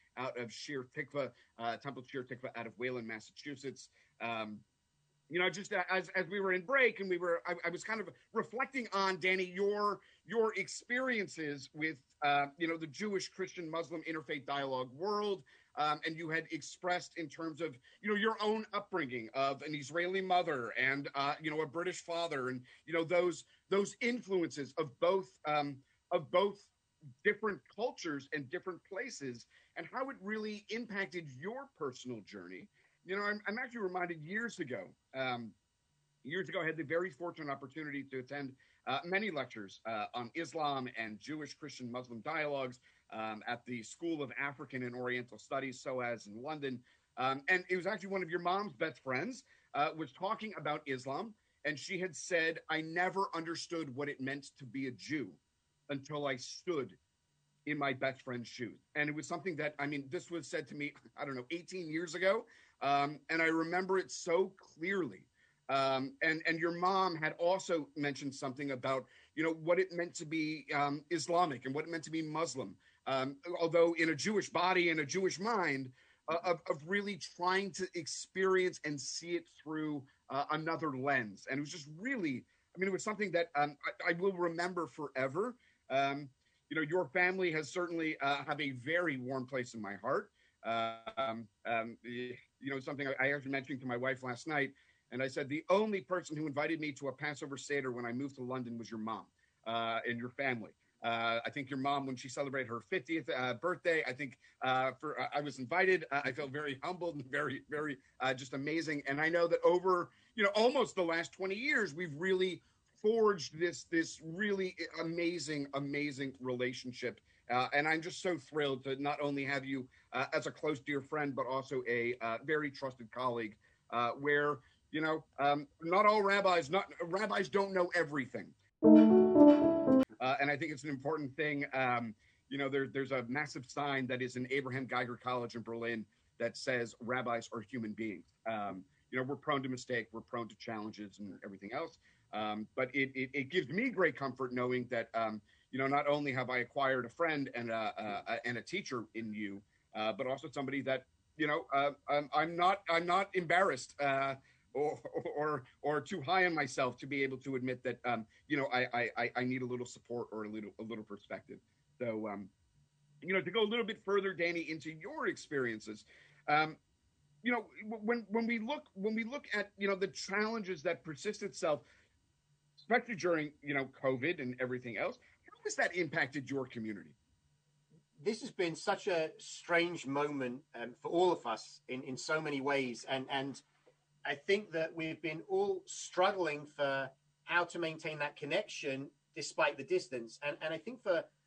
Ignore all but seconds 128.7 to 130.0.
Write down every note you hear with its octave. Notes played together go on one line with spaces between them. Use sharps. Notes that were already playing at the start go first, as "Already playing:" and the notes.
A3 D#4
F#4
D4 E4
E4
C4